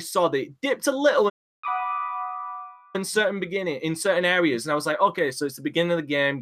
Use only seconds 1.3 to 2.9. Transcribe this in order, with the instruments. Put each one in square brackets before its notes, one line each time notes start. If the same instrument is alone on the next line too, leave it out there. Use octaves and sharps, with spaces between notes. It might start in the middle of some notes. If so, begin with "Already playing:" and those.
[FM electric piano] F#5 B5 D6 D#6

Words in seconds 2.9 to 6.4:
in certain beginning in certain areas, and I was like, okay, so it's the beginning of the game.